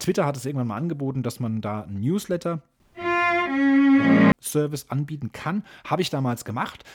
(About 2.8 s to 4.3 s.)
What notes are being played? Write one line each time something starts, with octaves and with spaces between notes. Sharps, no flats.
F4
C#4
A#2 F3 G#3